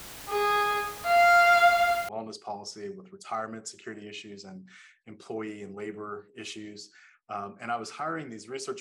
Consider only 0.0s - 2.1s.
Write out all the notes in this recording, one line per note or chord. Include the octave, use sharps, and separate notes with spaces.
G#4
F5